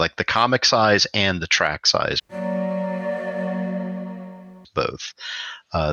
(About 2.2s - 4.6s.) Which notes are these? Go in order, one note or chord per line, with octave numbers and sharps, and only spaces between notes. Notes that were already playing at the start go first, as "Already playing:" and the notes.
F#3 A#3 D5